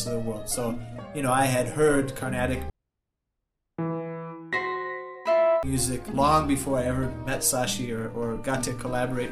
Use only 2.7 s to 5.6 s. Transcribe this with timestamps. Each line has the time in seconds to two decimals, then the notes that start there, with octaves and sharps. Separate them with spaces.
3.78 E3
4.53 F#4 C5 A#6 B6
5.25 F4 E5 B5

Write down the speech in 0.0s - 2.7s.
of the world. So, you know, I had heard Carnatic